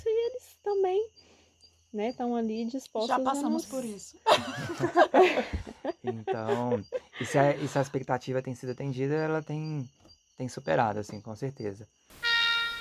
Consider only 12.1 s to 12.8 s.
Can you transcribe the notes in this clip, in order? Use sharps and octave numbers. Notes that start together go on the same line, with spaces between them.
A#4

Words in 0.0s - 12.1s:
e eles também né, estão ali dispostos Já passamos nos... por isso. então, e se, a, e se a expectativa tem sido atendida, ela tem, tem superado, assim, com certeza.